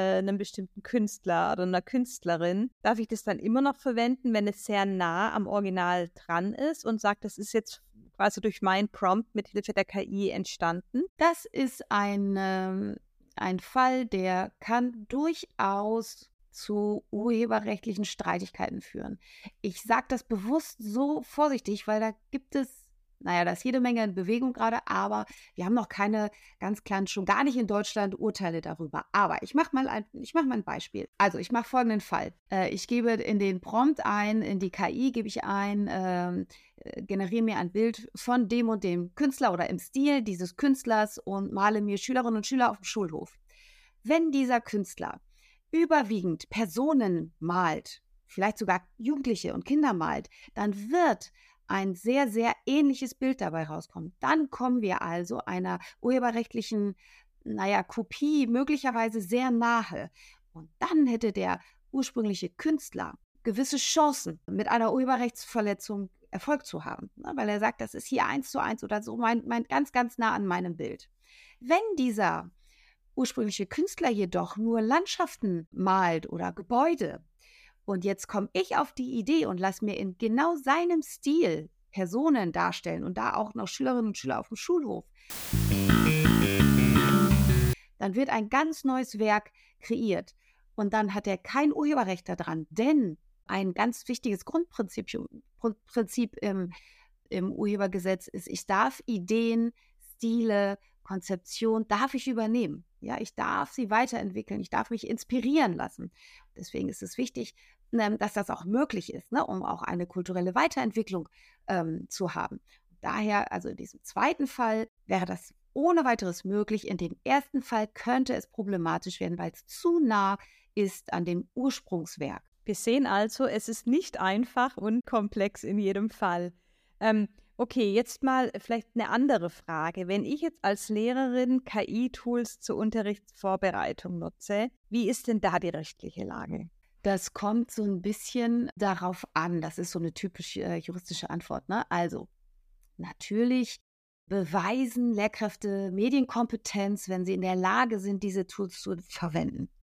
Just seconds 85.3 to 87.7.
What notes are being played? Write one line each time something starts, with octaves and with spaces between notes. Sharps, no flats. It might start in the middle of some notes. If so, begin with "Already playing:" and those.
A1
G2
A1
D#3
A1
G2
C#2
B2
C#2
G3
C#2
B2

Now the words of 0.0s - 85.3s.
einem bestimmten Künstler oder einer Künstlerin? Darf ich das dann immer noch verwenden, wenn es sehr nah am Original dran ist und sagt, das ist jetzt quasi durch mein Prompt mit Hilfe der KI entstanden? Das ist ein ähm, ein Fall, der kann durchaus zu urheberrechtlichen Streitigkeiten führen. Ich sage das bewusst so vorsichtig, weil da gibt es naja, da ist jede Menge in Bewegung gerade, aber wir haben noch keine ganz klaren, schon gar nicht in Deutschland Urteile darüber. Aber ich mache mal ein, ich mache mal ein Beispiel. Also ich mache folgenden Fall. Äh, ich gebe in den Prompt ein, in die KI gebe ich ein, ähm, äh, generiere mir ein Bild von dem und dem Künstler oder im Stil dieses Künstlers und male mir Schülerinnen und Schüler auf dem Schulhof. Wenn dieser Künstler überwiegend Personen malt, vielleicht sogar Jugendliche und Kinder malt, dann wird ein sehr, sehr ähnliches Bild dabei rauskommt. Dann kommen wir also einer urheberrechtlichen, naja, Kopie möglicherweise sehr nahe. Und dann hätte der ursprüngliche Künstler gewisse Chancen, mit einer Urheberrechtsverletzung Erfolg zu haben, ne? weil er sagt, das ist hier eins zu eins oder so, mein, mein ganz, ganz nah an meinem Bild. Wenn dieser ursprüngliche Künstler jedoch nur Landschaften malt oder Gebäude, und jetzt komme ich auf die Idee und lass mir in genau seinem Stil Personen darstellen und da auch noch Schülerinnen und Schüler auf dem Schulhof,